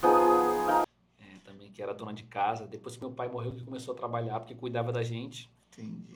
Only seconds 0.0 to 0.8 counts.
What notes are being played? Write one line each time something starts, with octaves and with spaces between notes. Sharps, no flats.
F3 B3 D#4 G#4
D#4 A#4 F5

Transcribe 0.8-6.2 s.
É, também que era dona de casa. Depois que meu pai morreu, que começou a trabalhar, porque cuidava da gente. Entendi.